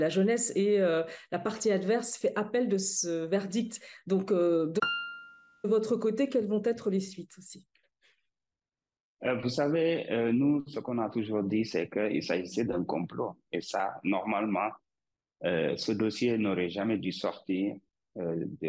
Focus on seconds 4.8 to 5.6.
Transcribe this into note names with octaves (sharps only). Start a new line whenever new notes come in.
F6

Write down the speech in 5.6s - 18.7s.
votre côté, quelles vont être les suites aussi? Euh, vous savez, euh, nous, ce qu'on a toujours dit, c'est qu'il s'agissait d'un complot. Et ça, normalement, euh, ce dossier n'aurait jamais dû sortir de